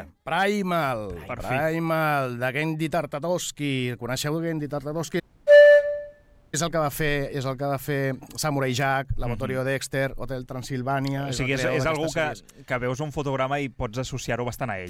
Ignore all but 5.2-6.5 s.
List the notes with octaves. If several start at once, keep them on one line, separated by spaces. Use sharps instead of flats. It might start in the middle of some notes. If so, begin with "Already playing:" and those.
D5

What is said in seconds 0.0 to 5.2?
eh? Primal, Per. Primal, de Gendy Tartakovsky. Coneixeu Gendy Tartakovsky?